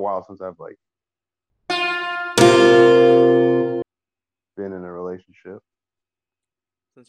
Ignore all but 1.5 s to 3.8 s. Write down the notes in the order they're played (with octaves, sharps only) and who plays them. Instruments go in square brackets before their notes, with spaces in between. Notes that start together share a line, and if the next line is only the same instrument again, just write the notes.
[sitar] F4
[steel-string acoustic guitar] C3 F4 [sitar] A#4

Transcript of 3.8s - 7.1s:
been in a relationship. Since